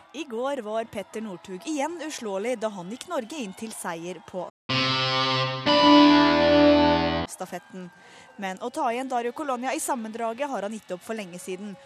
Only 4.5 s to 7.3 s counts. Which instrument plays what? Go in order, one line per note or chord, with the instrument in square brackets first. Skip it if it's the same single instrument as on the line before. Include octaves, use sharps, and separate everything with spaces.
[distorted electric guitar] C3
[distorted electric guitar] E2 B5 [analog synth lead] D4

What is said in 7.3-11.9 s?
stafetten. Men å ta igjen Dario Colonia i sammendraget har han gitt opp for lenge siden,